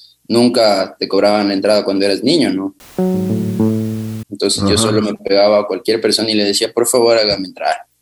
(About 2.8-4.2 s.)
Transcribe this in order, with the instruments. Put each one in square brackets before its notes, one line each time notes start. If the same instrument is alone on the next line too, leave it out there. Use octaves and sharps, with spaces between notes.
[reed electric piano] F#3
G#2
A2
A2